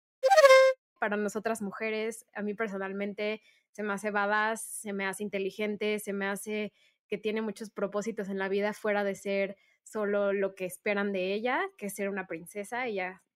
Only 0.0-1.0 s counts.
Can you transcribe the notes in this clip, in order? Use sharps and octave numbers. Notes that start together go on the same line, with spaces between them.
C5
G5
D#5
C#5
C5